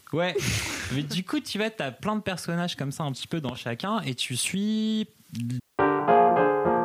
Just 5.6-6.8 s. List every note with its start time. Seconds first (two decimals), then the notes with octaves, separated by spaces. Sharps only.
5.79 D3 G4 A#4
6.08 F3 A#3 F4 G#4
6.36 D3 G#4 C5
6.65 F3 A#3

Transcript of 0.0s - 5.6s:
Ouais. Mais du coup, tu vois, t'as plein de personnages comme ça, un petit peu dans chacun, et tu suis